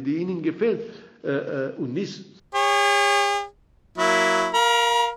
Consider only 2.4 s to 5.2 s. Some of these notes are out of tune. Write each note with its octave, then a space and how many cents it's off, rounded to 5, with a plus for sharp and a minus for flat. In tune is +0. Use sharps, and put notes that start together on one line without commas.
G#4 -45 C#5 +0
F#3 +0 A#3 +0 E4 +0
A#4 +0 F5 +0 A#5 +45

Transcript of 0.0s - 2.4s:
die ihnen gefällt äh, und nicht